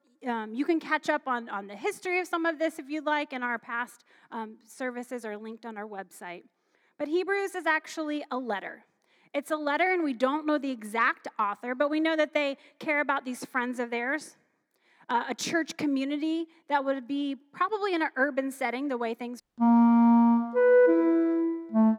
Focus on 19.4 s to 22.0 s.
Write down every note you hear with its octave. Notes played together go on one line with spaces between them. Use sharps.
A#3
B4
E4
A3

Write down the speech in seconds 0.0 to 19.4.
um, you can catch up on, on the history of some of this if you'd like, and our past um, services are linked on our website. But Hebrews is actually a letter. It's a letter, and we don't know the exact author, but we know that they care about these friends of theirs, uh, a church community that would be probably in an urban setting, the way things